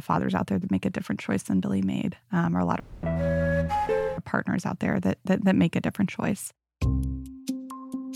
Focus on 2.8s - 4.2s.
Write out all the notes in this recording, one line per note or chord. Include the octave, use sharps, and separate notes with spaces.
E2 E5
C#5
G#5
A4 C5